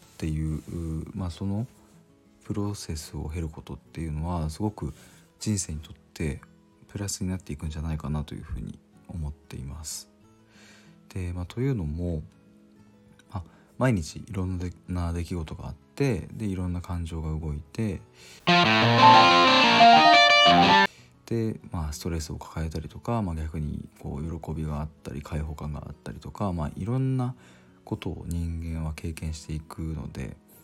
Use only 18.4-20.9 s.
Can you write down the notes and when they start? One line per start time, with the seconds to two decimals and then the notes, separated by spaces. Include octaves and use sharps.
18.48 F3
18.65 A2
18.82 A#2
18.98 C4 A5
19.14 F4 G5
19.31 C4
19.47 D4
19.64 A#3
19.80 A#3 F5
19.93 D#4 G5
20.05 F5
20.13 D5
20.30 D5
20.46 F2 F5
20.58 G5
20.63 G3
20.68 A5